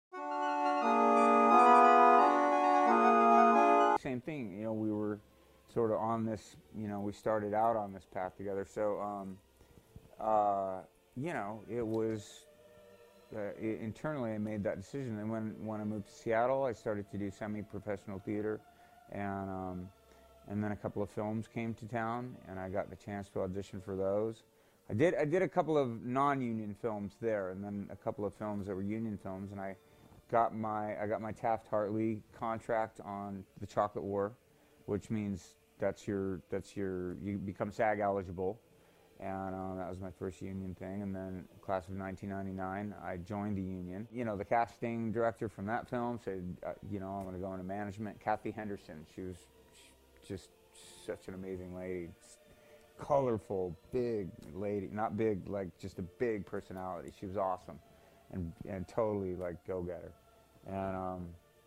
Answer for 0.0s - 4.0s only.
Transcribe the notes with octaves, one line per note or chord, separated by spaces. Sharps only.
D4 F#4 F#5
F6
F#6
F6
F6
F6
A#3 D4 G#4 D#6
D6
B3 F4 G#4 D#6
D6
B5
D6
B5
D4 F#4 A#5
G#5
A#5
G#5
A#3 F4 G#4 F#5
F#5
F5
G#5
F#5
D4 F4 G#4 G#5
F#6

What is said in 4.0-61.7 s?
same thing. You know, we were sort of on this, you know, we started out on this path together. So, um, uh, you know, it was, uh, it, internally I made that decision. And when, when I moved to Seattle, I started to do semi-professional theater and um, and then a couple of films came to town, and I got the chance to audition for those. I did I did a couple of non-union films there, and then a couple of films that were union films, and I got my I got my Taft Hartley contract on The Chocolate War, which means that's your that's your you become SAG eligible, and uh, that was my first union thing. And then class of 1999, I joined the union. You know, the casting director from that film said, uh, you know, I'm going to go into management. Kathy Henderson, she was just such an amazing lady, colorful, big lady, not big like just a big personality. She was awesome, and and totally like go getter, and um,